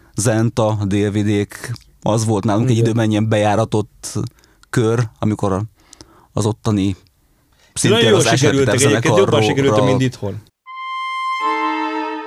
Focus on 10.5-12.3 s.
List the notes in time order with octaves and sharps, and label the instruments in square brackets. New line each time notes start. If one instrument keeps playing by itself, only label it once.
[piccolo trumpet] C6
[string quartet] D#4 A4